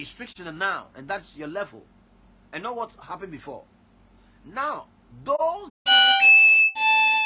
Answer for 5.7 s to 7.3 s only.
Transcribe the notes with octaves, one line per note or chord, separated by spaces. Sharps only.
G5 F#6
E7
A5